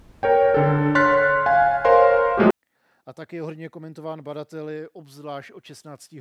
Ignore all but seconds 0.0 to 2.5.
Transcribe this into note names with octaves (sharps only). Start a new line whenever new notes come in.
A#4 C#5 G5
D3 A4
C#5 C6 F6 F#6 A6 B6
F5 G#5
A#4 C5 C#5 F5 C6
F3 F#3 G#3 A3 F#4 G4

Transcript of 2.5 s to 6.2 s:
A tak je hodně komentován badateli, obzvlášť od 16.